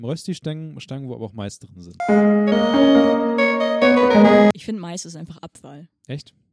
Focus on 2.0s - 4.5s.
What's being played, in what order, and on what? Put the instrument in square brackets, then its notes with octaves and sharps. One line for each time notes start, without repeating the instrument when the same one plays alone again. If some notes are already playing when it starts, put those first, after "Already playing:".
Already playing: [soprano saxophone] F5
[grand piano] G#3
[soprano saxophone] C#5
[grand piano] A#3 [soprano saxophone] D#5
[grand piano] C#4
A#3
[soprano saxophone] C#5
D#5
[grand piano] B3 [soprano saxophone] C#5
[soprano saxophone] B4
[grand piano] B3
[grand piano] G#3 [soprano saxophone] A#4
[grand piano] G#3 [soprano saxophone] G#4